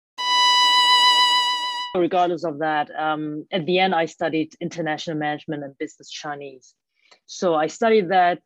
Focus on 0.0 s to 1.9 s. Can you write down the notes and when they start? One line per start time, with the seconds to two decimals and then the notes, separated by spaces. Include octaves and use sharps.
0.24 B5